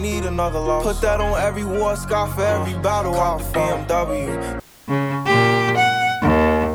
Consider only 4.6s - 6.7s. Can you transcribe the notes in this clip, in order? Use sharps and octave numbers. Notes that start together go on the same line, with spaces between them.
C#3
A#2 G4
F#5
D#2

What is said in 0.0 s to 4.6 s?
need another loss. Put that on every war scar for every uh, battle. Cop the BMW,